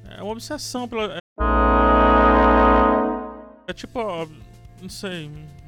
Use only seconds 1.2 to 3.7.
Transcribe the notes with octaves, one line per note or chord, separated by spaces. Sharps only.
A#1 G#3 A3 B3 C#4 D#4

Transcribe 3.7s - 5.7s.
É tipo. Não sei.